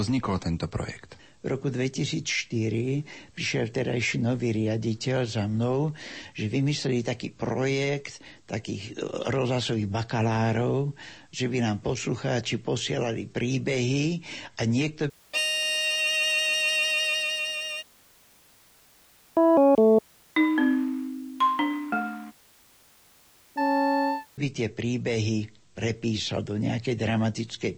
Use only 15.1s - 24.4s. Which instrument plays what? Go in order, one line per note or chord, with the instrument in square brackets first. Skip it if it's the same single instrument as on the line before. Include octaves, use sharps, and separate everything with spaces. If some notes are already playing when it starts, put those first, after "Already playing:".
[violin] D#5 F7
[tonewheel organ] E4
C#4
A3
[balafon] D#4
C4
C6
D4
A3
[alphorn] C#4 [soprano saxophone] A5